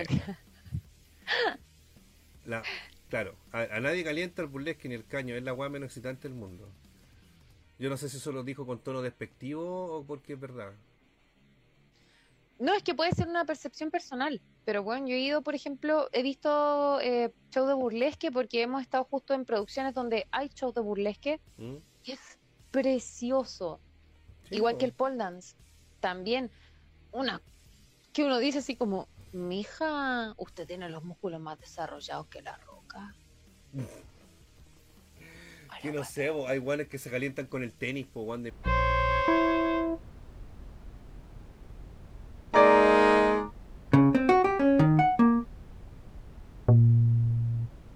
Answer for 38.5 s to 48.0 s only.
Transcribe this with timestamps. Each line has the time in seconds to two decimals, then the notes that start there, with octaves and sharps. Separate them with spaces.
38.66 A#1 C5 C#5
39.28 E4
42.54 G#3 A#3 D#4 D5 A#5
43.93 C#3
44.15 C4
44.29 F#4
44.44 G4
44.59 C#4
44.79 D#3
44.99 F#5
45.19 A#3
46.68 A#2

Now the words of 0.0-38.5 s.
mentira. La, claro, a, a nadie calienta el burlesque ni el caño, es la weá menos excitante del mundo. Yo no sé si eso lo dijo con tono despectivo o porque es verdad. No, es que puede ser una percepción personal. Pero bueno, yo he ido, por ejemplo, he visto eh, show de burlesque porque hemos estado justo en producciones donde hay show de burlesque ¿Mm? y es precioso. Sí, Igual que el pole dance. También una que uno dice así como, mija, usted tiene los músculos más desarrollados que la roca. Que no sé, bo, hay guanes que se calientan con el tenis, po, guan de